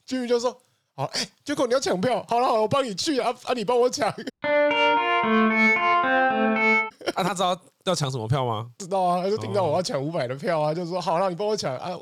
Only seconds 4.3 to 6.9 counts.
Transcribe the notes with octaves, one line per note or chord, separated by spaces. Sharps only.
D4
A#4
F4
A3
A4
F4
C4
A3
A4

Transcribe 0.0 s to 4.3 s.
居民就说。好，哎，结果你要抢票，好了好了，我帮你去啊啊！你帮我抢